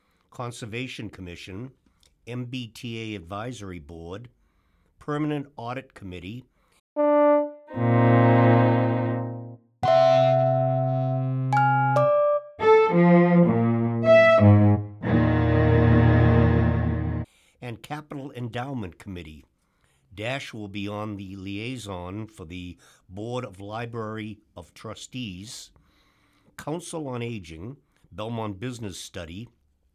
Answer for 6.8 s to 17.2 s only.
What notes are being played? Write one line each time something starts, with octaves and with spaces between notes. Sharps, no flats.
D4
A#2 C4 D#4
C3 E5 F#5 C6
G#5 F6
D5 D6
A4
F3
A#2
E5
G#2
E2 A#2 D#3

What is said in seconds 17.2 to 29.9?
and Capital Endowment Committee. Dash will be on the liaison for the Board of Library of Trustees, Council on Aging, Belmont Business Study,